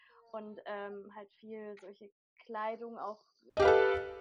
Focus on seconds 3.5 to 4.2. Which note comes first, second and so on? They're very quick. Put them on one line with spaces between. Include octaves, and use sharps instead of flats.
D#5 G4 F5 B4 A4